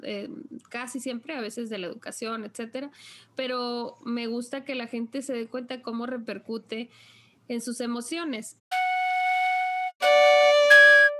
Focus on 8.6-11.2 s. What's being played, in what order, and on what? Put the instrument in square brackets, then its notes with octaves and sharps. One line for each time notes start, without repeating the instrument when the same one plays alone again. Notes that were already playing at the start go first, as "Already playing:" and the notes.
[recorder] F#5
[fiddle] D5 [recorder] F#5
[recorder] G#6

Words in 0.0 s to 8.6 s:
eh, casi siempre, a veces de la educación, etcétera. Pero me gusta que la gente se dé cuenta cómo repercute en sus emociones.